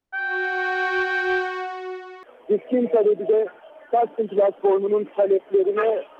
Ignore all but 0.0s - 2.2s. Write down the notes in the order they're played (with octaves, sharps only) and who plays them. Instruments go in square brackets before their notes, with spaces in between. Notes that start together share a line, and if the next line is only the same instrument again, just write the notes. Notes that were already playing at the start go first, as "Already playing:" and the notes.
[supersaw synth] F#4 [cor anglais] G5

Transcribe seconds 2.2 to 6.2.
Diskin talebi de Taksim platformunun taleplerine